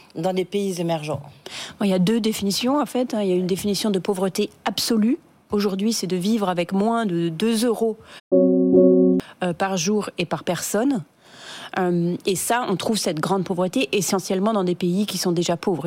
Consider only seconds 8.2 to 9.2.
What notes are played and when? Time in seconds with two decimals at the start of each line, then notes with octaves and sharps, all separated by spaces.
8.32 F#3 C4 F#4 C#5
8.72 F#3 C4 F#4 C#5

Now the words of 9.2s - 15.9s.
euh, par jour et par personne. Et ça, on trouve cette grande pauvreté essentiellement dans des pays qui sont déjà pauvres.